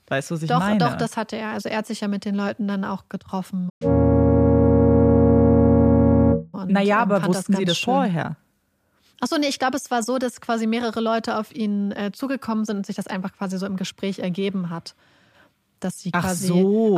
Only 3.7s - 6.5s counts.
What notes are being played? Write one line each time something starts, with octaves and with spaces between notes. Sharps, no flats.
E2 A#2 A#3 C#4